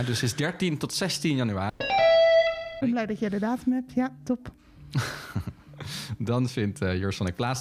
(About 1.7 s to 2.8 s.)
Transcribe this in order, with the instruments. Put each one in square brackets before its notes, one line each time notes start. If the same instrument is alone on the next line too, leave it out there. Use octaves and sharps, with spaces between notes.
[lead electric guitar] C#5
G5
E5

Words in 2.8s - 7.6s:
ben blij dat jij de datum hebt. Ja, top. Dan vindt eh Eurosonic plaats.